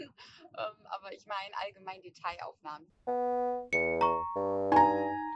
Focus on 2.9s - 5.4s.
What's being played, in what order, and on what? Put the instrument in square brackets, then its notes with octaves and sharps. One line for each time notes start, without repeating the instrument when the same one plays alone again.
[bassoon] B3
[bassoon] E2 [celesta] C#7
[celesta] A#5 C#6
[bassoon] G2
[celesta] D#4 [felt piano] G#5 A#5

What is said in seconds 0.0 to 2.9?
ähm, aber ich meine allgemein Detailaufnahmen